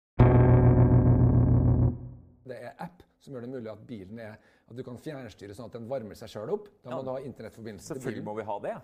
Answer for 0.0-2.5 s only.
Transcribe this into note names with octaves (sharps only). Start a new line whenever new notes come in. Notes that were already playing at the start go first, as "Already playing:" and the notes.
F1 A#1 B2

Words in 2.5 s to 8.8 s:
Det er app, som gjør det mulig at bilen er At du kan fjernstyre sånn at den varmer seg sjøl opp. Da må Ja. du ha internettforbindelse til bilen. Selvfølgelig må vi ha det.